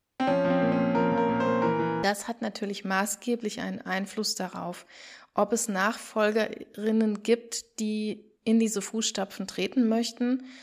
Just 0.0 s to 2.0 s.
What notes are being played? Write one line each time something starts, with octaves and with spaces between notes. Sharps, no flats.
C4
F3 C#4
F3
C4
A#2
C#4
A#2
F3 A#4
F3
A#4
A#2
C5
A#2
E3 A#4
E3